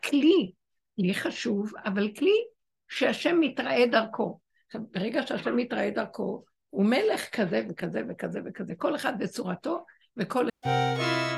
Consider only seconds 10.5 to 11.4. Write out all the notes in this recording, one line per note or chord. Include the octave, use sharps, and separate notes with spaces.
C3 C4 A#4 F#5 G5
E4 F4 D#5 E5 C#6 E6